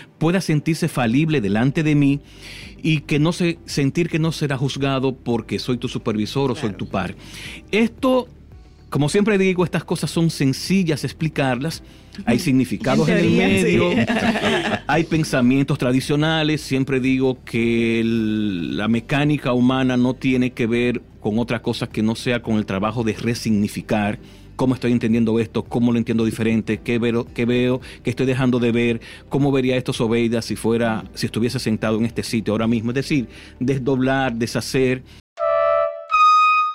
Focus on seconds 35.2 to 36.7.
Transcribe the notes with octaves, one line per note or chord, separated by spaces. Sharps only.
D5 E5
D#6